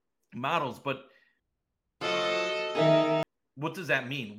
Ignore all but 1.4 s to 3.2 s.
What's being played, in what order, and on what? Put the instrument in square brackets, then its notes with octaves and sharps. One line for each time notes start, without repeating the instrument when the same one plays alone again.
[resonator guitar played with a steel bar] F3 F#3 [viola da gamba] A4 D#5
[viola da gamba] D#3 D#4 [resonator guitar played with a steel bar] G#4 A#4 E5